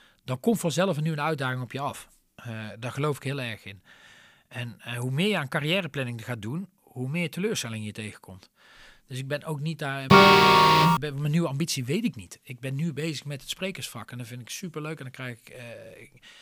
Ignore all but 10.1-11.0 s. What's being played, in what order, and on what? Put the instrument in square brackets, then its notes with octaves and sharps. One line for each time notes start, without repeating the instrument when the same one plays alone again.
[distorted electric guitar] D#3 F#4 [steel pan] G3 [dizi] A#5 [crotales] C#6 D6 F6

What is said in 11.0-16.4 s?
Mijn nieuwe ambitie weet ik niet. Ik ben nu bezig met het sprekersvak. En dat vind ik super leuk. En dan krijg ik. Uh,